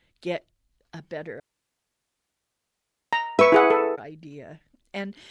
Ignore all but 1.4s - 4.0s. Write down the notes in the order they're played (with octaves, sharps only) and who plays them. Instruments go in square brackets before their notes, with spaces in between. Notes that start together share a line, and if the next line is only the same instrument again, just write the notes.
[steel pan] A#5
[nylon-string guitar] B4 [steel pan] E5 C#6
[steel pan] E4 G#4 F#5
A4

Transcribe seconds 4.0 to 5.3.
idea. And